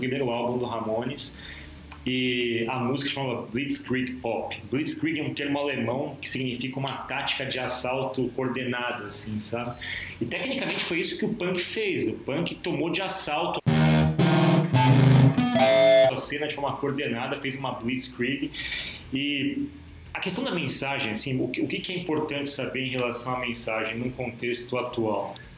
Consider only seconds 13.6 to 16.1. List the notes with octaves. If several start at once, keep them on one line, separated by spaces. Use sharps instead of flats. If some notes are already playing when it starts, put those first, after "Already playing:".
D#2
D#3 F3
C3 A5
D#2 C3
B3
E5 G5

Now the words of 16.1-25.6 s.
a cena de forma coordenada, fez uma Blitzkrieg. E a questão da mensagem, assim, o que, o que é importante saber em relação à mensagem num contexto atual?